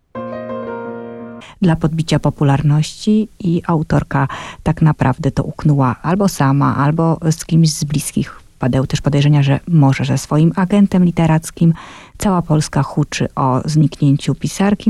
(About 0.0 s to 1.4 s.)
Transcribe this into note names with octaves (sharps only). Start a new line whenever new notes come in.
A#2 C5
D#5
A#3 C5
C5
A#4
A#2
A#3